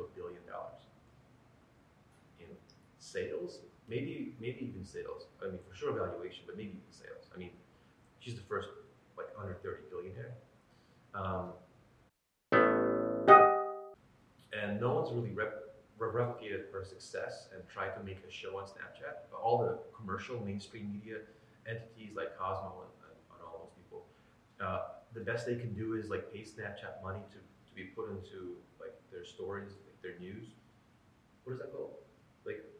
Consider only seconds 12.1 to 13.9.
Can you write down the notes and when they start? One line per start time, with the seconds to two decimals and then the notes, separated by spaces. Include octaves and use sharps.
12.52 A1 A3 B3
13.28 G4 D#5 F#5